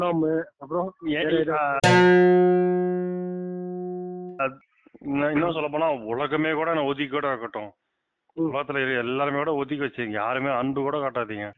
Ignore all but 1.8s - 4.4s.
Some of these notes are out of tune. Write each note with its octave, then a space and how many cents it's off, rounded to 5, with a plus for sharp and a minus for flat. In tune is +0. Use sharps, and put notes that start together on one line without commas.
F#3 -45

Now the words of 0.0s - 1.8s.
அப்புறம்